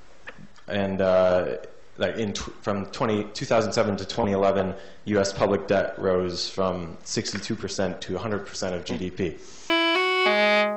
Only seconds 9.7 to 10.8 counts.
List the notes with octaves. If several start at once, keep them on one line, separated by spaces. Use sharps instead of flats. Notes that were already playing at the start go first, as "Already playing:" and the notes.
Already playing: E4
F#4
G#3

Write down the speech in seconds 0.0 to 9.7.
And uh, like in from 20, 2007 to 2011, U.S. public debt rose from 62% to 100% of GDP.